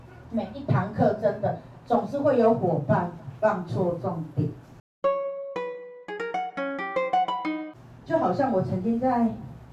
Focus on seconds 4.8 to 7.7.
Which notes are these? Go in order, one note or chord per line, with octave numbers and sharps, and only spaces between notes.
C#5
B4
G#4
A#4
F#5
C#4
G4
C5
F#5
B5
D#4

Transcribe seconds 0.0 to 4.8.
每一堂课真的总是会有伙伴放错重点，